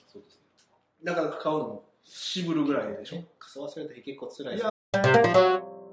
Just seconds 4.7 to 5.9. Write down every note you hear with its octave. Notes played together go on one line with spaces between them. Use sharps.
G3
C3
A#3
F3
F#3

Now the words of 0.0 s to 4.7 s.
そうですね。なかなか買うのも渋るぐらいでしょ。傘忘れた日結構辛いですね。